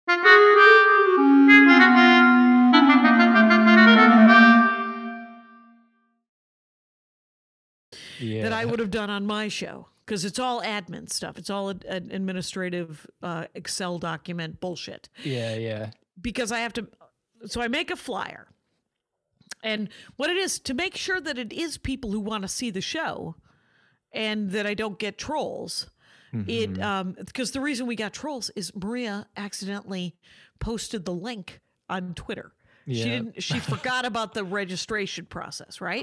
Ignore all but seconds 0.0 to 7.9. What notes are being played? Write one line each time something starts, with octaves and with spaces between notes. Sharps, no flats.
F4
F#4 G#4
G4 G#4
A4
G#4
G4
F#4
C#4
G#4
C4 F4
B3 F#4
F4
D4 E4
C#4
C4 D4
B3
A#3 D#4
F4
A3 G4
F4
F4
F#4
A#4
B3 A4
A#3
A3
A#3 G4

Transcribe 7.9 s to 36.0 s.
Yeah. that I would have done on my show because it's all admin stuff. It's all ad- ad- administrative uh, Excel document bullshit Yeah. Yeah. because I have to. So I make a flyer. And what it is to make sure that it is people who want to see the show and that I don't get trolls. It um because the reason we got trolls is Maria accidentally posted the link on Twitter. She didn't she forgot about the registration process, right?